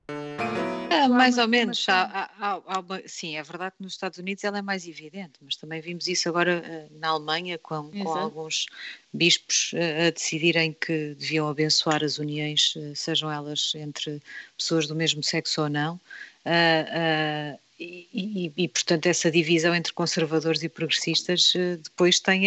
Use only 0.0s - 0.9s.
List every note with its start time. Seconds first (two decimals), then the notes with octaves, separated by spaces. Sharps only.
0.09 D3
0.38 G1 A#2 A3 F5 D7 D#7
0.55 F#3 B3 E4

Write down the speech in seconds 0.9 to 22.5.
É, mais ou menos. Há, há, há uma, sim, é verdade que nos Estados Unidos ela é mais evidente, mas também vimos isso agora uh, na Alemanha com, com alguns bispos uh, a decidirem que deviam abençoar as uniões, uh, sejam elas entre pessoas do mesmo sexo ou não. Uh, uh, e, e, e, portanto, essa divisão entre conservadores e progressistas uh, depois tem